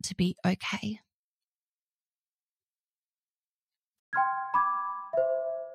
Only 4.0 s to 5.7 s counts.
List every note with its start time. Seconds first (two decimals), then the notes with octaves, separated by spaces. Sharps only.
4.13 G5 C6 F6 G#6
4.54 B5 D6 G#6
5.13 C5 E5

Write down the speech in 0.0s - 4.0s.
to be okay.